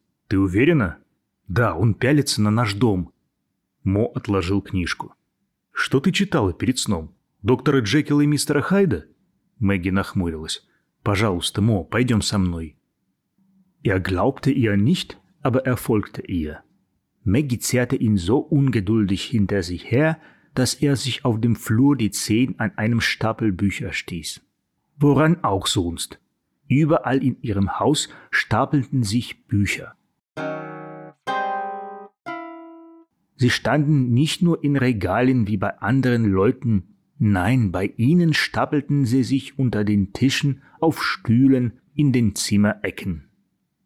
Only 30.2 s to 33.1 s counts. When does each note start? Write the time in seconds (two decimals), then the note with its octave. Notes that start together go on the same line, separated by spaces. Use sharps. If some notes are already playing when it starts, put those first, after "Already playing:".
30.37 D#3 F#3 C#4
31.27 G3 G#3 C4 G#4 C5 G5
32.26 E4 F5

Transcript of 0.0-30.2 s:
Ты уверена? Да, он пялится на наш дом. Мо отложил книжку. Что ты читала перед сном? Доктора Джекила и мистера Хайда? Мэгги нахмурилась. Пожалуйста, Мо, пойдем со мной. Er glaubte ihr nicht, aber er folgte ihr. Maggie zerrte ihn so ungeduldig hinter sich her, dass er sich auf dem Flur die Zehen an einem Stapel Bücher stieß. Woran auch sonst. Überall in ihrem Haus stapelten sich Bücher.